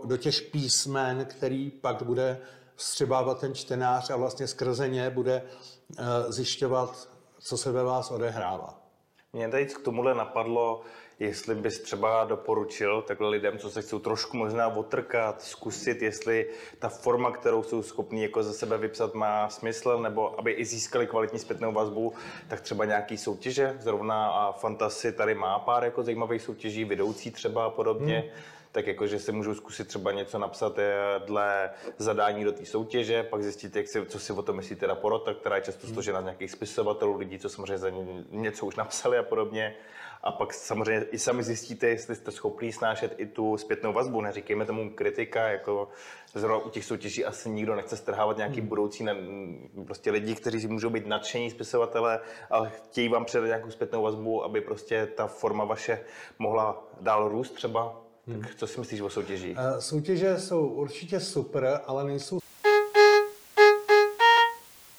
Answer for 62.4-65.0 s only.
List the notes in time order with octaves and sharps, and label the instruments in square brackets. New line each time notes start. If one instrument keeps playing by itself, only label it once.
[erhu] G#4
G#4
G#4
G#4
A#4